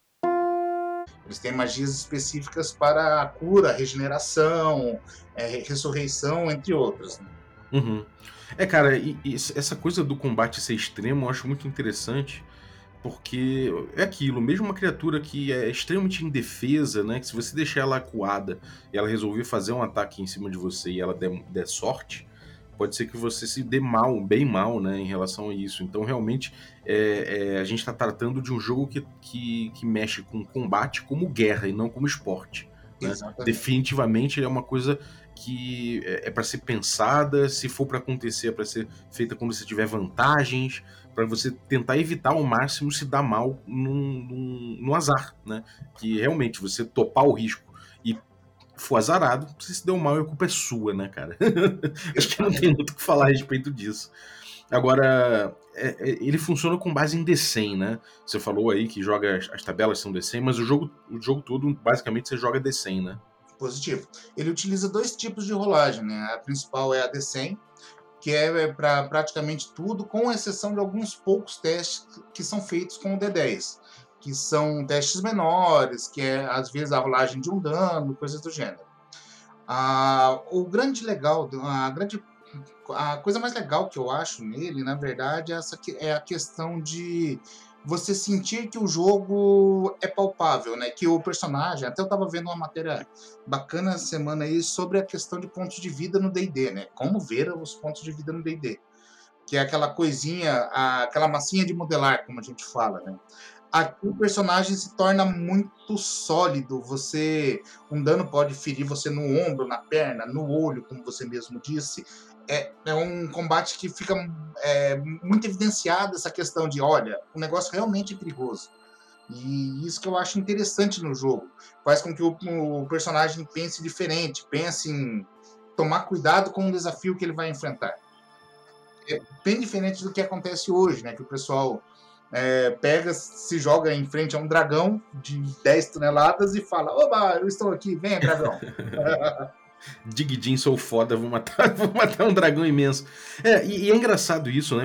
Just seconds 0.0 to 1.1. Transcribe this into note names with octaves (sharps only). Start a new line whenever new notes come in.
F4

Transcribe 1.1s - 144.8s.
eles têm magias específicas para a cura, regeneração, é, ressurreição, entre outras. Né? Uhum. É, cara, e, e essa coisa do combate ser extremo eu acho muito interessante, porque é aquilo, mesmo uma criatura que é extremamente indefesa, né, que se você deixar ela acuada e ela resolver fazer um ataque em cima de você e ela der, der sorte, pode ser que você se dê mal, bem mal, né, em relação a isso. Então, realmente, é, é, a gente está tratando de um jogo que, que, que mexe com combate como guerra e não como esporte. Né? Definitivamente é uma coisa que é, é para ser pensada, se for para acontecer, é para ser feita quando você tiver vantagens, para você tentar evitar ao máximo se dar mal num, azar, né? Que realmente você topar o risco for azarado, se deu mal, a culpa é sua, né, cara? Acho que não tem muito o que falar a respeito disso. Agora, é, é, ele funciona com base em D100, né? Você falou aí que joga as, as tabelas são D100, mas o jogo, o jogo todo, basicamente, você joga D100, né? positivo. Ele utiliza dois tipos de rolagem, né? A principal é a D100, que é para praticamente tudo, com exceção de alguns poucos testes que são feitos com o D10, que são testes menores, que é às vezes a rolagem de um dano, coisas do gênero. Ah, o grande legal, a grande a coisa mais legal que eu acho nele, na verdade, é, essa, é a questão de você sentir que o jogo é palpável, né? Que o personagem, até eu tava vendo uma matéria bacana semana aí sobre a questão de pontos de vida no D&D, né? Como ver os pontos de vida no D&D. Que é aquela coisinha, aquela massinha de modelar, como a gente fala, né? Aqui o personagem se torna muito sólido. Você, um dano pode ferir você no ombro, na perna, no olho, como você mesmo disse é, é um combate que fica é, muito evidenciado essa questão de, olha, o negócio realmente é perigoso. E isso que eu acho interessante no jogo. Faz com que o, o, personagem pense diferente, pense em tomar cuidado com o desafio que ele vai enfrentar. É bem diferente do que acontece hoje, né? Que o pessoal é, pega, se joga em frente a um dragão de 10 toneladas e fala: Oba, eu estou aqui, vem, dragão. Digidin, sou foda, vou matar, vou matar um dragão imenso. É, e, e, é engraçado isso, né?